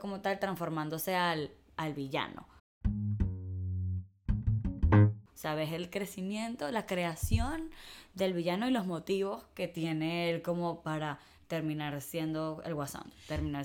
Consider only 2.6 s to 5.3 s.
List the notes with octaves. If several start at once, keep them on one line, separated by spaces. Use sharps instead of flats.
G#2
F#2
G#2
A2
F#2
E2
G#2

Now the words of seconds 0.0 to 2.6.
como tal, transformándose al, al villano.